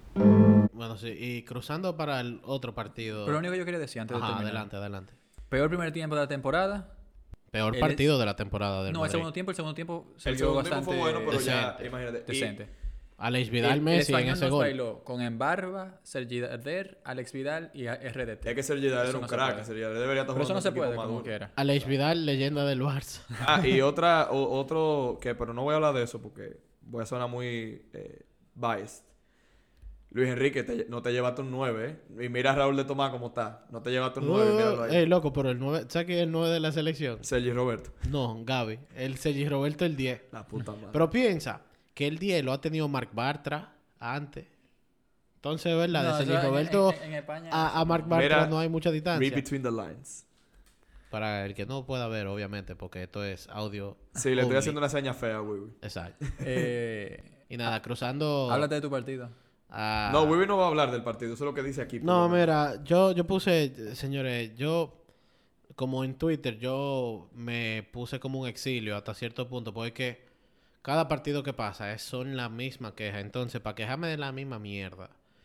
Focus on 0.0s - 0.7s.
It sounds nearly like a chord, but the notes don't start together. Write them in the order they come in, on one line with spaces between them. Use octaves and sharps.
G3 G#2 A3 E3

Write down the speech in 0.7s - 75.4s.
Bueno, sí. Y cruzando para el otro partido. Pero lo único que yo quería decir antes de Ajá, terminar. adelante, adelante. Peor primer tiempo de la temporada. Peor partido de la temporada del no, el segundo tiempo, el segundo tiempo se El vio segundo tiempo bastante fue bueno, pero ya, decente. imagínate. y- decente. Alex Vidal el, el Messi en ese nos gol. bailó con Embarba, Sergi Darder, Alex Vidal y RDT. es que Sergi Darder era un no crack. Sergi Darder debería estar Pero eso no se puede como quiera. Alex Vidal, leyenda del Barça. Ah, y otra, o- otro que, pero no voy a hablar de eso porque voy a sonar muy eh, biased. Luis Enrique, te- no te llevaste un 9, ¿eh? Y mira a Raúl de Tomás cómo está. No te llevaste un 9, míralo ahí. Ey, loco, pero el 9, ¿sabes qué es el 9 de la selección? Sergi Roberto. No, Gaby. El Sergi Roberto el 10. La puta madre. Pero piensa que el 10 lo ha tenido Marc Bartra antes. Entonces, ¿verdad? No, de Sergi eso en- Roberto en- en España- a, a Marc Bartra Mira, no hay mucha Read distancia. between the lines. Para el que no pueda ver, obviamente, porque esto es audio. Sí, le estoy haciendo una seña fea, Wiwi. Exacto. Eh, Y nada, cruzando. háblate de tu partido. a- No, Wiwi no va a hablar del partido, eso es lo que dice aquí. No, mira, yo, yo puse, señores, yo, como en Twitter, yo me puse como un exilio hasta cierto punto, porque cada partido que pasa es, son la misma queja. Entonces, para quejarme de la misma mierda